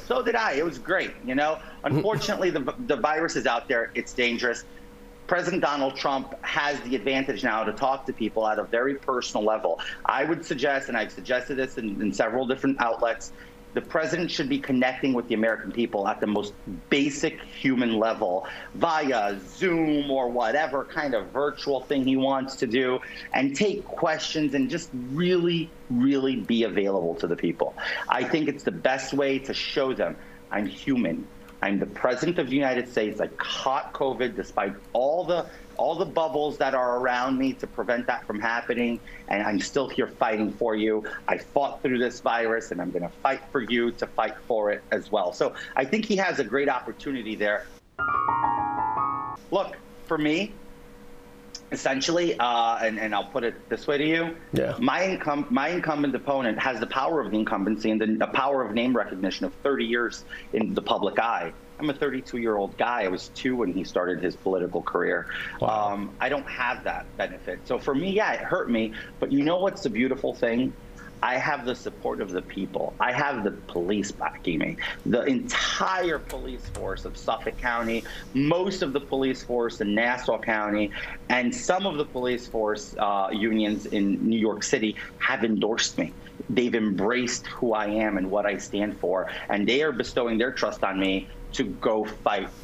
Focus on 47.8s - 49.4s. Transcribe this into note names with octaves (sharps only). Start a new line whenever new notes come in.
D#6 F6
D6
C#6 D#6
A#5 C6
G#5 A#5
G#5 A#5
A5 B5
C#6 D#6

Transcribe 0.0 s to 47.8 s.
So did I. It was great. You know. Mm-hmm. Unfortunately, the the virus is out there. It's dangerous. President Donald Trump has the advantage now to talk to people at a very personal level. I would suggest, and I've suggested this in, in several different outlets, the president should be connecting with the American people at the most basic human level via Zoom or whatever kind of virtual thing he wants to do and take questions and just really, really be available to the people. I think it's the best way to show them I'm human. I'm the president of the United States. I caught COVID despite all the all the bubbles that are around me to prevent that from happening. And I'm still here fighting for you. I fought through this virus and I'm going to fight for you to fight for it as well. So I think he has a great opportunity there.